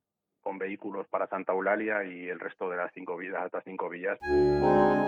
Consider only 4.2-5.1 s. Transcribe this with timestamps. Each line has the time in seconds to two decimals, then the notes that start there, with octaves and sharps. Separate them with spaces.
4.23 D2 G#5
4.58 D3 G#3 C4 D#4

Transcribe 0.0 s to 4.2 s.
con vehículos para Santa Eulalia y el resto de las cinco villas, otras cinco villas,